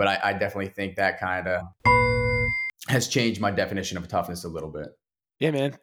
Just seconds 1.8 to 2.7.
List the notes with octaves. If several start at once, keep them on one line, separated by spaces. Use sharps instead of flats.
D#1 G#1 A#2 B4 B5 C#6 C7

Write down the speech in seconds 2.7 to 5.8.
has changed my definition of toughness a little bit. Yeah, man.